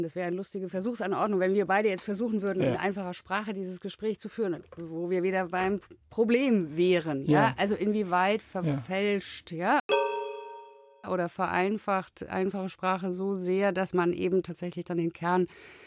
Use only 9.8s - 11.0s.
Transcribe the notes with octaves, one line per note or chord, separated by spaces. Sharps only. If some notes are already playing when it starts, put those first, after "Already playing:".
G#4 A4 C#5 A#5